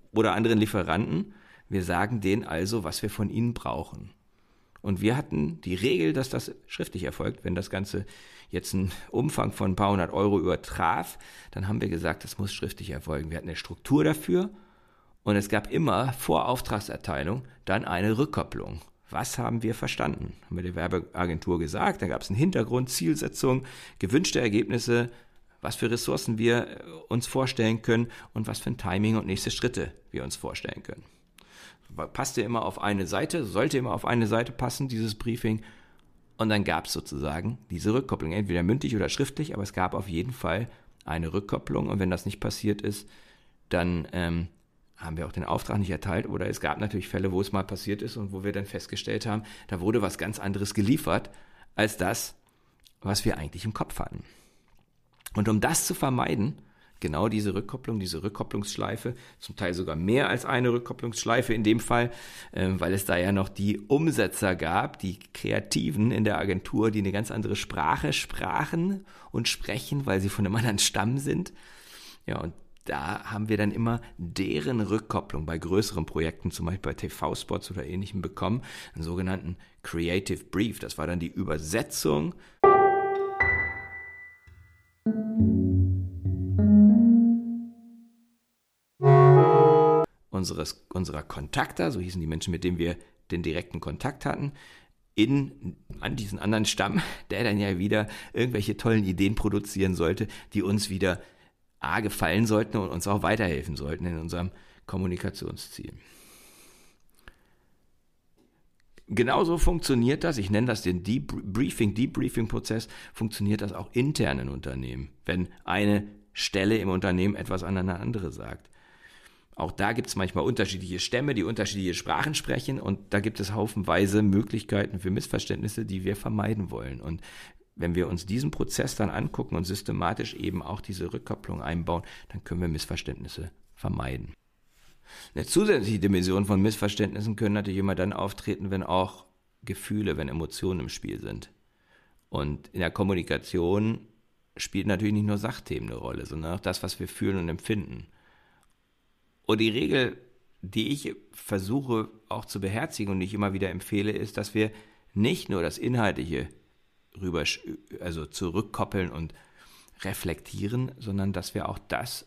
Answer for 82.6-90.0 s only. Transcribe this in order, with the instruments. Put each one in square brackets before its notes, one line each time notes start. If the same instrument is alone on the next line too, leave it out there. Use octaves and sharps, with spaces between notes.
[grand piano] G4
B6
[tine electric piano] A3
F#2
E2
F#2
G#3
A#3
[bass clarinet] C#3 [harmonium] F#4
[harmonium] D#3 E4 [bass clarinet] G#4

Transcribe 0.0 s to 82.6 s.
oder anderen Lieferanten. Wir sagen denen also, was wir von ihnen brauchen. Und wir hatten die Regel, dass das schriftlich erfolgt. Wenn das Ganze jetzt einen Umfang von ein paar hundert Euro übertraf, dann haben wir gesagt, das muss schriftlich erfolgen. Wir hatten eine Struktur dafür und es gab immer vor Auftragserteilung dann eine Rückkopplung. Was haben wir verstanden? Haben wir der Werbeagentur gesagt, da gab es einen Hintergrund, Zielsetzung, gewünschte Ergebnisse, was für Ressourcen wir uns vorstellen können und was für ein Timing und nächste Schritte wir uns vorstellen können passte immer auf eine Seite, sollte immer auf eine Seite passen, dieses Briefing. Und dann gab es sozusagen diese Rückkopplung, entweder mündlich oder schriftlich, aber es gab auf jeden Fall eine Rückkopplung. Und wenn das nicht passiert ist, dann ähm, haben wir auch den Auftrag nicht erteilt. Oder es gab natürlich Fälle, wo es mal passiert ist und wo wir dann festgestellt haben, da wurde was ganz anderes geliefert als das, was wir eigentlich im Kopf hatten. Und um das zu vermeiden, genau diese Rückkopplung, diese Rückkopplungsschleife, zum Teil sogar mehr als eine Rückkopplungsschleife in dem Fall, äh, weil es da ja noch die Umsetzer gab, die Kreativen in der Agentur, die eine ganz andere Sprache sprachen und sprechen, weil sie von einem anderen Stamm sind. Ja, und da haben wir dann immer deren Rückkopplung bei größeren Projekten, zum Beispiel bei TV-Spots oder ähnlichem bekommen, einen sogenannten Creative Brief. Das war dann die Übersetzung